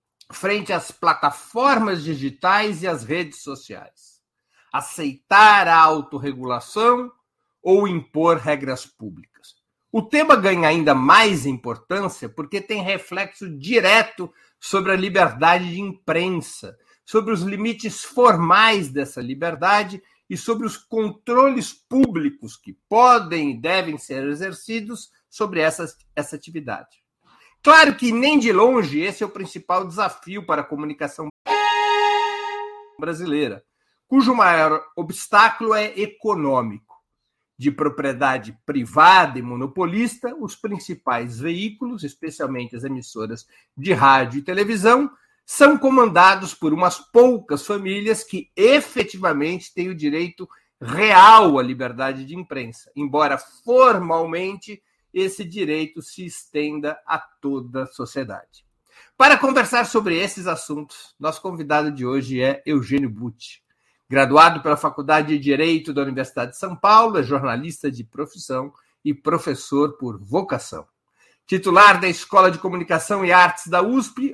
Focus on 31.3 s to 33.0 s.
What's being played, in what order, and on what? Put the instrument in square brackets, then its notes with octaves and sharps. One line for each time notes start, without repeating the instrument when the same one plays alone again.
[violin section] G#4 A#5